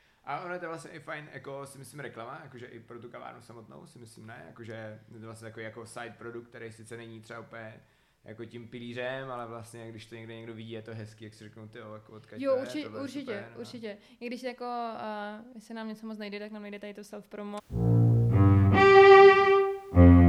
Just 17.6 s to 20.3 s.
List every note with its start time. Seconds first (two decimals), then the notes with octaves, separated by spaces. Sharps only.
17.73 A#1
18.31 G2
18.76 G4
19.95 F2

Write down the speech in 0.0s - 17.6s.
A ono je to vlastně i fajn, jako si myslím reklama, jakože i pro tu kavárnu samotnou si myslím ne, jakože je to vlastně takový jako side produkt, který sice není třeba úplně jako tím pilířem, ale vlastně, když to někde někdo vidí, je to hezký, jak si řeknou, ty jako odkaď Jo, to je, určitě, super, no. určitě. I když jako, uh, jestli nám něco moc nejde, tak nám nejde tady to self-promo